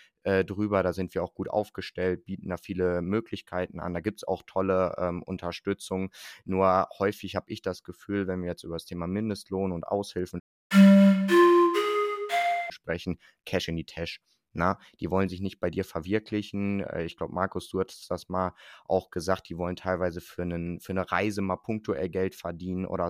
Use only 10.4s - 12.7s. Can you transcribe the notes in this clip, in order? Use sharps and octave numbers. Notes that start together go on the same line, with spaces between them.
G3
F4
G#4
F5